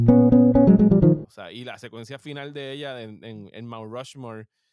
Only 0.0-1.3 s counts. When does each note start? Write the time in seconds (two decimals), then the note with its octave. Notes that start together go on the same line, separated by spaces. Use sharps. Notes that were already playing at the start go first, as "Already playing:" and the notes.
Already playing: A#2
0.08 B3 C#4
0.32 B3 C#4
0.55 B3 C#4
0.67 F#3 G#3
0.79 F#3 G#3
0.91 F3 G3
1.02 D#3 F3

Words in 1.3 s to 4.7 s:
O sea, y la secuencia final de ella en, en, en Mount Rushmore